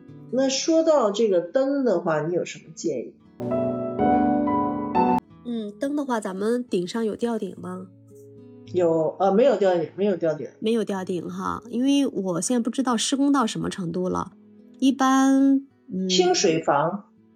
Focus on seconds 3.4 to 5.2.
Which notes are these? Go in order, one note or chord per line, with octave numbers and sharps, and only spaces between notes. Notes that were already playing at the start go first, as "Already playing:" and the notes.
Already playing: B2 F#3 A3 D4
E5
D2 D3 B3 D4 F#5
B5
F#3 B3 A5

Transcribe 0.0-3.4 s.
那说到这个灯的话，你有什么建议？